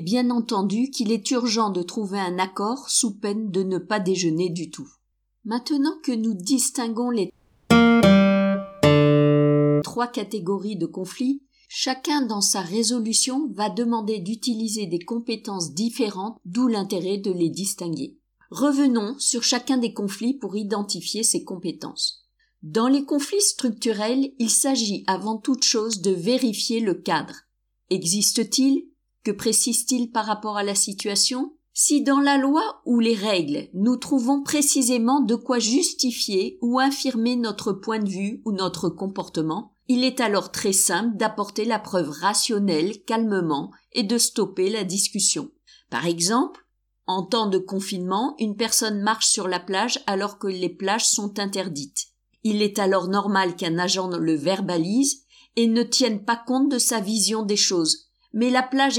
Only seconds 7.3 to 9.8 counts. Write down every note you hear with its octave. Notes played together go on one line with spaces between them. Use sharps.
A#3
G3
D3